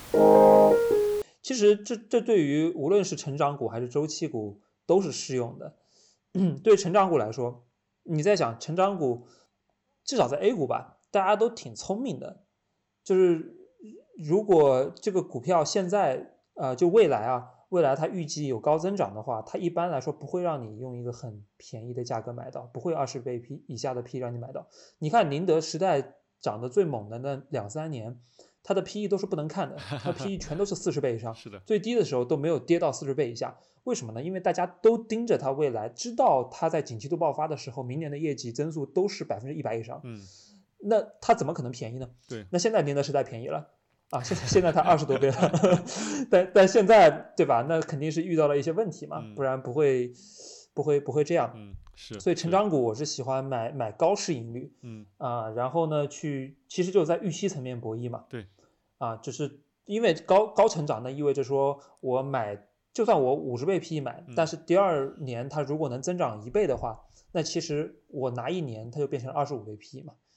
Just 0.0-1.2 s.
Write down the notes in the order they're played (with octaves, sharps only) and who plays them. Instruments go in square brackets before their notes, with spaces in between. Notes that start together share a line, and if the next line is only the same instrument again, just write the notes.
[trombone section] D#3 G#3 C4 D#4 [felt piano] A#4
[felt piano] C5
C5
A#4
G#4